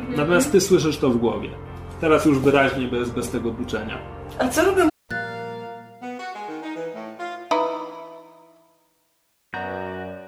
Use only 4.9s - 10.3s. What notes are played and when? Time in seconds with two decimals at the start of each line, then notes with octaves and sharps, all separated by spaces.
5.11 A#2 F3 G3 A#3 F5 F#6 A6
6.02 B3
6.19 F#4
6.35 G#3
6.48 D#3
6.63 D#4
6.76 E3
6.95 A2
7.20 F4
7.51 E3 D#4 E4
9.54 F#2 B3 F#4 D5 A#5 G6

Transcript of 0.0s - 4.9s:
Natomiast ty słyszysz to w głowie. Teraz już wyraźnie, bez, bez tego buczenia. A co robią